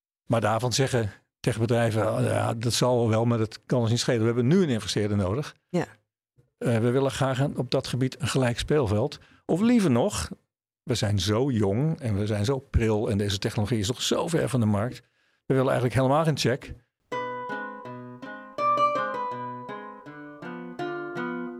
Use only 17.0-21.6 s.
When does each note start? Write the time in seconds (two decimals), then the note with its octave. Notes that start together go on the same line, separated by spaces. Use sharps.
17.12 B2 B4
17.49 G#3 C4
17.85 B2
18.22 G#3 C4
18.58 B2 D5
18.77 D5
18.95 G#3 C4 C5
19.14 B4
19.31 B2
19.69 G#3 C4
20.06 D3
20.42 F3 B3
20.79 D3 F4
21.15 F3 B3